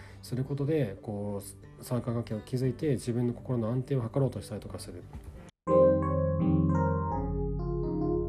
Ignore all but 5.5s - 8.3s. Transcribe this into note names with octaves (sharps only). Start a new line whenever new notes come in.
F2 D#3 G3 C4 C5
C#5
F2 D#3 G3 C4
C5
A#4
G1 F2 C#3 G#4
F4
G1 F2 C#3 D#4
F4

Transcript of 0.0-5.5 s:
することでこう三角関係を築いて自分の心の安定を図ろうとしたりとかする。